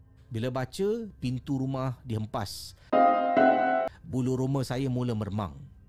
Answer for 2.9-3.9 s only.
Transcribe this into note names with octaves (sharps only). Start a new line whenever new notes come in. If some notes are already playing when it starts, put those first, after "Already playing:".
C4 D#5 F5
C4 E5 F#5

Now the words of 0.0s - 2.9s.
Bila baca, pintu rumah dihempas.